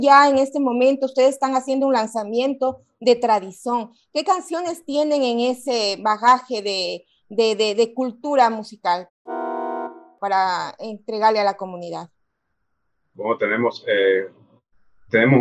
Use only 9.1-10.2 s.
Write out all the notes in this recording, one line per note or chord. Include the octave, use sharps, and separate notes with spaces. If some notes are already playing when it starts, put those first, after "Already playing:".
B3 E4 F4 G4 A#4 F#5